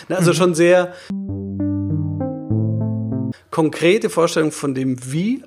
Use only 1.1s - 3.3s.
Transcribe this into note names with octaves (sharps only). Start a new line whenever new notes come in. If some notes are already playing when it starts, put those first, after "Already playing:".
Already playing: G3
G2
D4
D#3
C4
A2
A3
C3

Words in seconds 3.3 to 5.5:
konkrete Vorstellung von dem Wie.